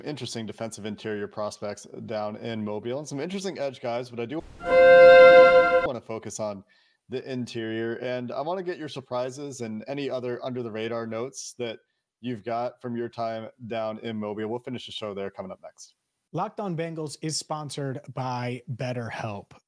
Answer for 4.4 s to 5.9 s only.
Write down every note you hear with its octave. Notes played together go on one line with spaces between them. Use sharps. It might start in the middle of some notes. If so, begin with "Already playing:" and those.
C5 F5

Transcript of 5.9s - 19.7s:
want to focus on the interior. And I want to get your surprises and any other under the radar notes that you've got from your time down in Mobile. We'll finish the show there coming up next. Locked on Bengals is sponsored by BetterHelp.